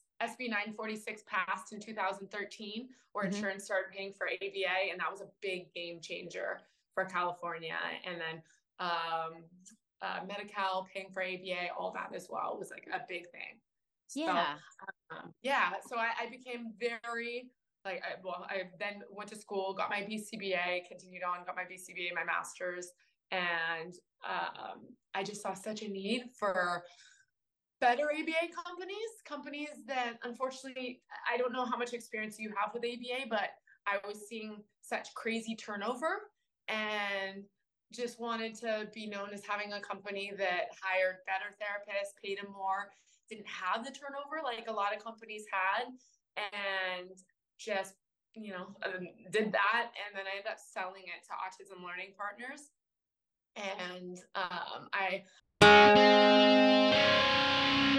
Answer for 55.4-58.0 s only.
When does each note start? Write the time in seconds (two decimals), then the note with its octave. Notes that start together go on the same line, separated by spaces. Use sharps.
55.62 G#3 C#4 F#4
55.96 C4
56.92 C#4 C5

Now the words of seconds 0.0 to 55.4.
SB 946 passed in 2013, where mm-hmm. insurance started paying for ABA, and that was a big game changer for California. And then um, uh, Medi-Cal paying for ABA, all that as well was like a big thing. Yeah. So, um, yeah. So I, I, became very like, I, well, I then went to school, got my BCBA, continued on, got my BCBA, my master's, and um, I just saw such a need for better ABA companies, companies that unfortunately, I don't know how much experience you have with ABA, but I was seeing such crazy turnover and just wanted to be known as having a company that hired better therapists, paid them more, didn't have the turnover like a lot of companies had, and just you know um, did that. And then I ended up selling it to Autism Learning Partners. And um, I